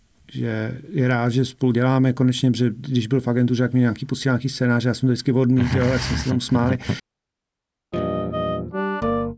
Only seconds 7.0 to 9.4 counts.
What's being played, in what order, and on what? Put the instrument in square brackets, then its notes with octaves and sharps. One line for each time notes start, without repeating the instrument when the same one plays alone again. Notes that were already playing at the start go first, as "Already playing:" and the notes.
[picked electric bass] E2 A#2 F3 [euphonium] G2 [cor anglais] D#5
[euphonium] G2 [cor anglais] D#5
[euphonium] G3 [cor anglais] D4
[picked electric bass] G1 [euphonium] A#3 [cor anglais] D5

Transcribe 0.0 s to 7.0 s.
že je rád, že spolu děláme konečně, protože když byl v agentuře, jak mi nějaký posílal nějaký scénář, já jsem to vždycky odmít, jo, jak jsme se tam smáli,